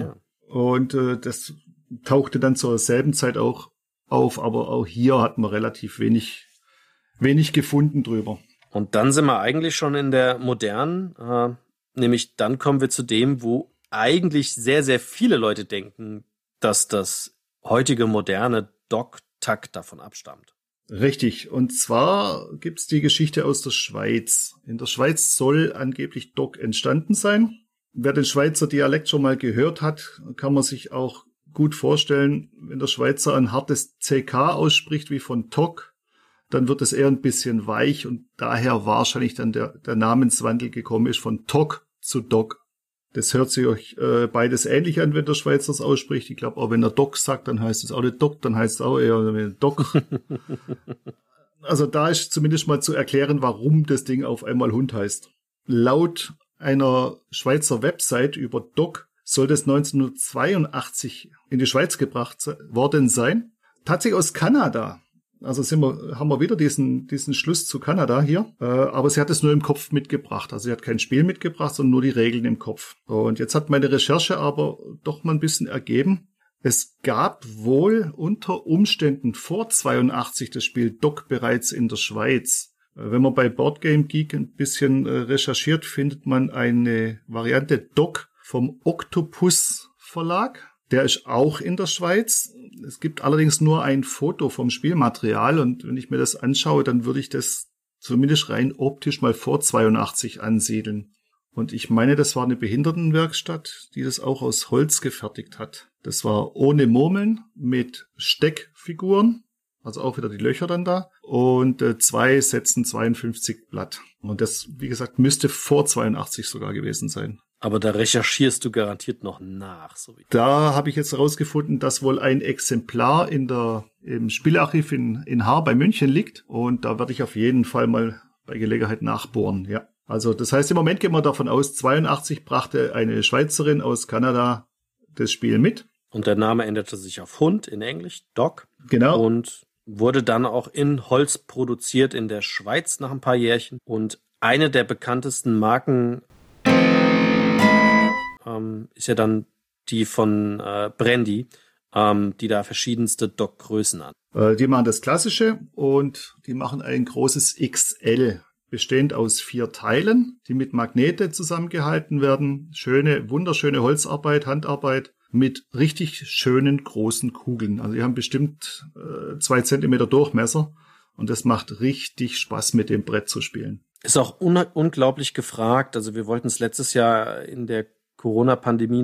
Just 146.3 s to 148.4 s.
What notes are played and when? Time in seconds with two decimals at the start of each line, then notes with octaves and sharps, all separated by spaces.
146.66 D#3 F3 A3 C4 B4
147.59 G#3 E4 F5 B5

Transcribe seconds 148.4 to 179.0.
ähm, ist ja dann die von äh, Brandy, ähm, die da verschiedenste Dockgrößen an. Äh, die machen das Klassische und die machen ein großes XL, bestehend aus vier Teilen, die mit Magnete zusammengehalten werden. Schöne, wunderschöne Holzarbeit, Handarbeit mit richtig schönen großen Kugeln. Also die haben bestimmt äh, zwei Zentimeter Durchmesser und das macht richtig Spaß mit dem Brett zu spielen. Ist auch un unglaublich gefragt. Also wir wollten es letztes Jahr in der Corona-Pandemie